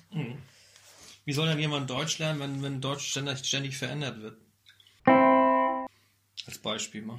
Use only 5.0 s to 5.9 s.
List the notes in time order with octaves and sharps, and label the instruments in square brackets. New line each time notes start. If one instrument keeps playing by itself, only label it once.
[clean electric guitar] C4 E4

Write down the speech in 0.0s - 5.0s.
Hm. Wie soll dann jemand Deutsch lernen, wenn, wenn Deutsch ständig, ständig verändert wird?